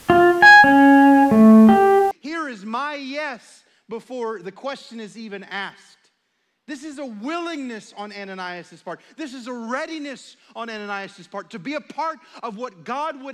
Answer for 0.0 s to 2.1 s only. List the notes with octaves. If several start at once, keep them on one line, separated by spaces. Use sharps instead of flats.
F4
G#5
C#4
A3
G4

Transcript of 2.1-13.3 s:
Here is my yes before the question is even asked. This is a willingness on Ananias' part. This is a readiness on Ananias' part to be a part of what God would